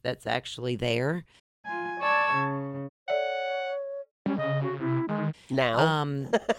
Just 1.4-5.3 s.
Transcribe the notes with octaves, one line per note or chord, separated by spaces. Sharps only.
F4 G#5
D5 A5 C#6 E6 G#6
C#3
A4 C#5 D5 E5 F#5
G3 C#4
C#3 D#5
F#4
C3 E4
D#3 G#3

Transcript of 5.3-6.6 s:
Now, Um,